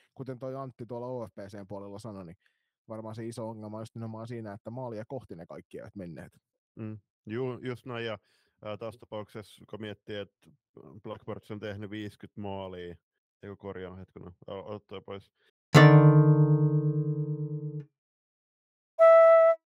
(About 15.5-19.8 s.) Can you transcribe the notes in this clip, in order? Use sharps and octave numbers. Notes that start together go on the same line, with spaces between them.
D3 D#3 D5
E5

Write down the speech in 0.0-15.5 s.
kuten toi Antti tuolla OFPCn puolella sanoi, niin varmaan se iso ongelma on just nimenomaan siinä, että maalia kohti ne kaikki eivät menneet. Mm. Ju, just näin, ja ää, tässä tapauksessa, kun miettii, että Blackbirds on tehnyt 50 maalia, eikö korjaa hetkinen, ottaa pois.